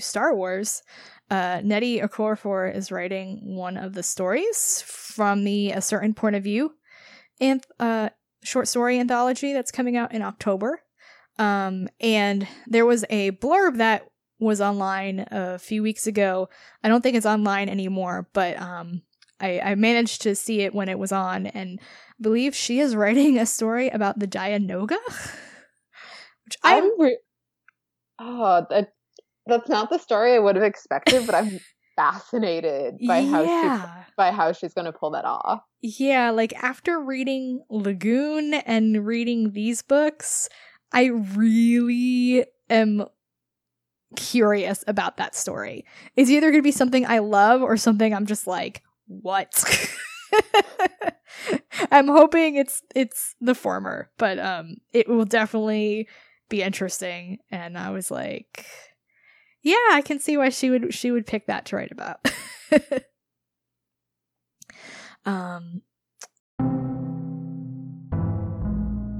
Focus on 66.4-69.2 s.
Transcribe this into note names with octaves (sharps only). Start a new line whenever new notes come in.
C3 E3 C4
F2 G#2 E3
A#1 G#3